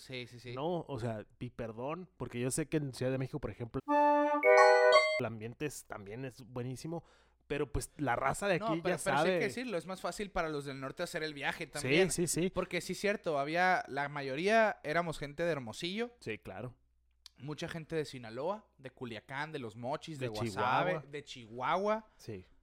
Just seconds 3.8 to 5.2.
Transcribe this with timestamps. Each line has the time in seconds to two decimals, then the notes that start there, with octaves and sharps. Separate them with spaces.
3.88 D4 A5 D6
4.43 G4 B4 D#5 C#7
4.57 G#5 C#6 A#6
4.92 D#5 C#6 C7